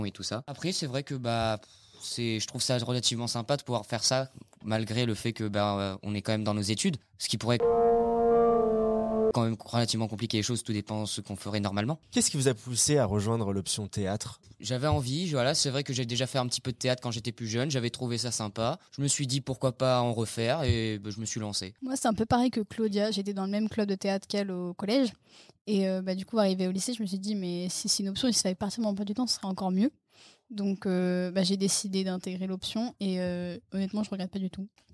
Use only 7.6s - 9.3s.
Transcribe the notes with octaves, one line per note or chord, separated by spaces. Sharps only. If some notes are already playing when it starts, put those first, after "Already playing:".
Already playing: F3 A#3 A#4 D5
A#2
A#2
A#2
A#3
F3 D5
A3
A2
F3
A2
A3